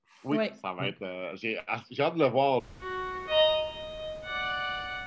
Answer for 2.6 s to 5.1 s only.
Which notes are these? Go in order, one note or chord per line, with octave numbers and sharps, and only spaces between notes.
F#4
D#5 A#5
D#5
D5 F#5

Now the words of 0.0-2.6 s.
Oui, Oui. ça va être. euh, j'ai ah, j'ai hâte de le voir.